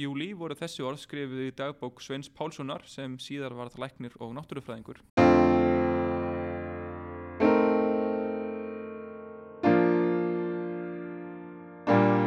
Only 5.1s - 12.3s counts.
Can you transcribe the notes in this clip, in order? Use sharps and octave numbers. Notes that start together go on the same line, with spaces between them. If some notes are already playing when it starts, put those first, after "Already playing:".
F2 D3 A3 C4 F4
A3 C4 D#4 A#4
F3 A#3 D4 F4
A#2 G3 A#3 D4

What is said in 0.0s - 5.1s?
júli voru þessi orð skrifið í dagbók Sveins Pálssonar sem síðar var læknir og náttúrufræðingur